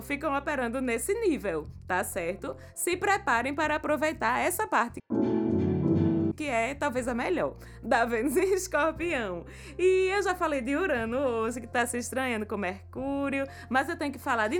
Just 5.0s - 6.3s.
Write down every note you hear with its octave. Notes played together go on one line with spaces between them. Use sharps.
B2 A3 C#4 E4
F#2 D3 F#3
G2 E3 A3 E4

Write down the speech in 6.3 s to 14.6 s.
que é talvez a melhor da Vênus em escorpião. E eu já falei de Urano hoje, que tá se estranhando com Mercúrio, mas eu tenho que falar de